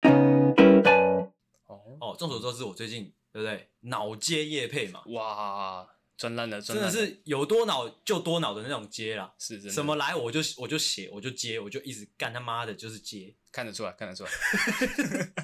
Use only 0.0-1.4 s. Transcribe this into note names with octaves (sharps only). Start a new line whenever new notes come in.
C#3 B3 C#4 D#4
G3 C#4 E4 A#4 B4
F#2 B4 D5 G#5 A5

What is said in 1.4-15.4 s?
哦哦，众所周知，我最近对不对？脑接叶配嘛。哇，真烂了，赚烂了，真的是有多脑就多脑的那种接啦。是真的。什么来我就我就写我就接我就一直干他妈的，就是接。看得出来，看得出来。